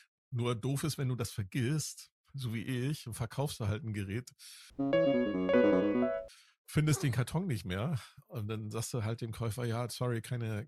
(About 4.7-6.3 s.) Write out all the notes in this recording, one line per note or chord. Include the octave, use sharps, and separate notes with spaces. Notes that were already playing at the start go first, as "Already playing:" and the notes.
C#3
E3 C#5
C#3
B2
G#2
F#2
C#5
B2 B4
G#2
F#2
G#2
B2
E5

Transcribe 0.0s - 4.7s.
Nur doof ist, wenn du das vergisst, so wie ich, und verkaufst du halt ein Gerät,